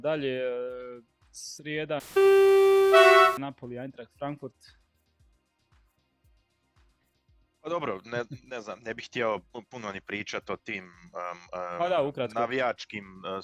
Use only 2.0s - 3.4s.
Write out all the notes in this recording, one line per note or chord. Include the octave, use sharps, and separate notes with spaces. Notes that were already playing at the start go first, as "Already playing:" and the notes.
G4
F#4 E5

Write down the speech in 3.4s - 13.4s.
Napoli, Eintracht, Frankfurt, pa dobro, ne, ne znam, ne bih htio puno ni pričati o tim um, pa da, navijačkim uh,